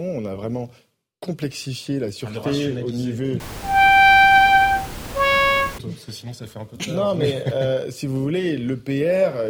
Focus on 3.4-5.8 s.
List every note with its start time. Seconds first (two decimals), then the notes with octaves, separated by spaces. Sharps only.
3.64 G5
5.16 C#5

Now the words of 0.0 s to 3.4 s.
On a vraiment complexifié la sûreté au niveau.